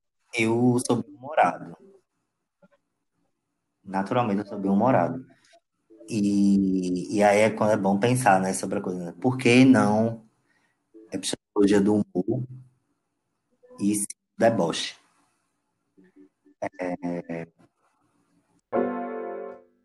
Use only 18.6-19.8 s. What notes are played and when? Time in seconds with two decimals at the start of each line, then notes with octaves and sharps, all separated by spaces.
18.73 G3 B3 F4 A4 C5 C#5